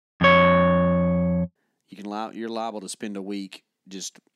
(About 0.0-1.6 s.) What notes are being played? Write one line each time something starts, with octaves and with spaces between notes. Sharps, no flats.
F2 C#5